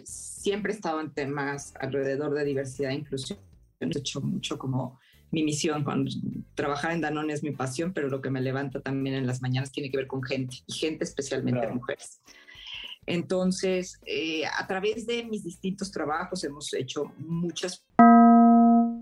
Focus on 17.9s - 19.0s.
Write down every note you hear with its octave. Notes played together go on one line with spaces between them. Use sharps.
A#3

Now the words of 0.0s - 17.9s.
siempre he estado en temas alrededor de diversidad e inclusión. He hecho mucho como mi misión, cuando trabajar en Danone es mi pasión, pero lo que me levanta también en las mañanas tiene que ver con gente, y gente especialmente mujeres. Entonces, eh, a través de mis distintos trabajos hemos hecho muchos